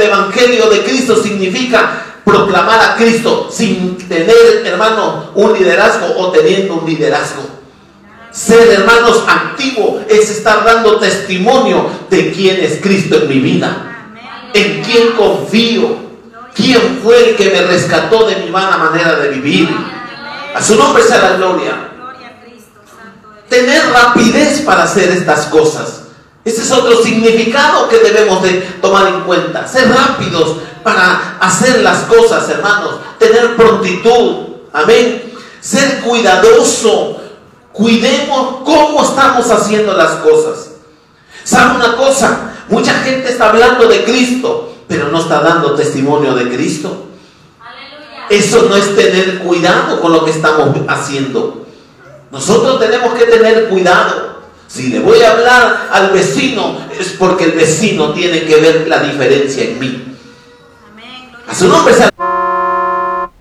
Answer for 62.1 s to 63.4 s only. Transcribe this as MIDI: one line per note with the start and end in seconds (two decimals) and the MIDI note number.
62.19 63.24 54
62.19 63.24 65